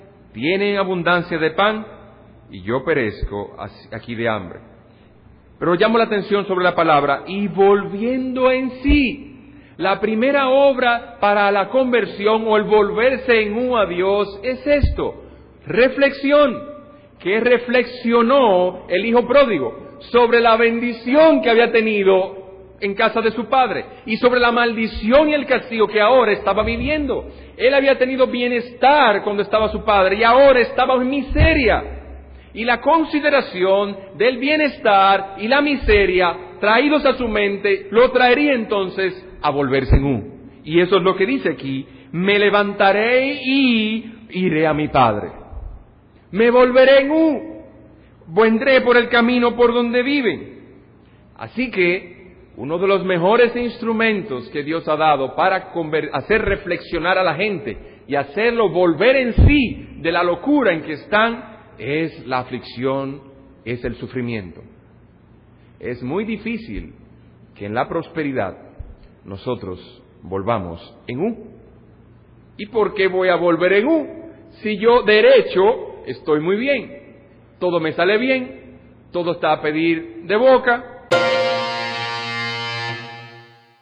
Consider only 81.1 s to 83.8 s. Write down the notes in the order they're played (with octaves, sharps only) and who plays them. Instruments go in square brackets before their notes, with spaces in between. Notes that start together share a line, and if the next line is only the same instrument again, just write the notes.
[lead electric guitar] A#2 A#3 [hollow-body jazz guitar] C5 F5